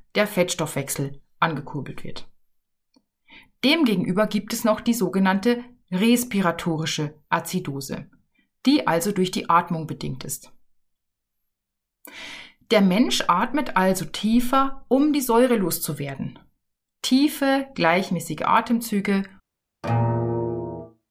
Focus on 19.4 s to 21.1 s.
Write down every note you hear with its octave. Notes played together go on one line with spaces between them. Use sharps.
E2 A#2